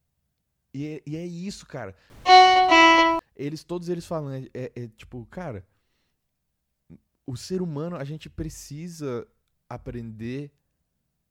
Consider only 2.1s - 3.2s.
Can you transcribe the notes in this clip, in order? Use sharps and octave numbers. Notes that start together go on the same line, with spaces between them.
F#4
E4